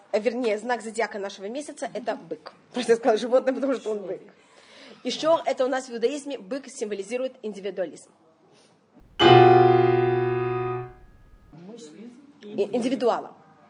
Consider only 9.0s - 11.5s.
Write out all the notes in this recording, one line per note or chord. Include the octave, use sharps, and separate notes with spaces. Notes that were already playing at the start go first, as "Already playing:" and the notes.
B2 F4 G4 G#4 F#7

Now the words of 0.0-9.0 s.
а вернее, знак зодиака нашего месяца, это бык. Просто я сказала животное, потому что он бык. Еще это у нас в иудаизме бык символизирует индивидуализм.